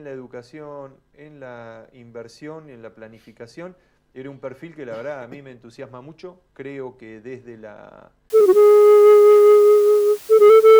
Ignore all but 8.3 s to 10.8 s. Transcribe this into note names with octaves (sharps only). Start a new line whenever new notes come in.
A4
G#4
F#4
G#4
A4
G#4
A4
A4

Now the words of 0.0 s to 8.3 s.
la educación, en la inversión, en la planificación. Era un perfil que la verdad a mí me entusiasma mucho. Creo que desde la